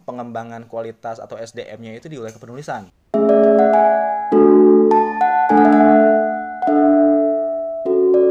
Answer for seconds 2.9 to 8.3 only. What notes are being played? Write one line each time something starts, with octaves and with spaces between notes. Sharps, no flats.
A3 C#4 G#4 E5
D5
E5
F#5
G#5
A3 D4 F#4 A4
A5
F#5
A3 D4 A4 G#5
F#5
E5
F#5
F#5
D4 A4 E5
C#4 F#4 A4
D5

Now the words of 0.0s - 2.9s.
pengembangan kualitas atau SDM-nya itu di wilayah kepenulisan.